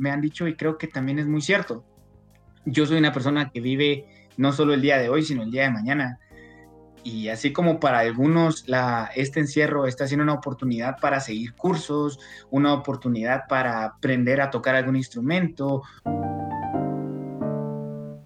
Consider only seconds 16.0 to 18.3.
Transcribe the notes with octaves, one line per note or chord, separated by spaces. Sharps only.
G2 D#3 A#3 D4 F5
G5
G5
A5
G5
D3 G3 C4 D#4 F5
D3 A3 D4 D#5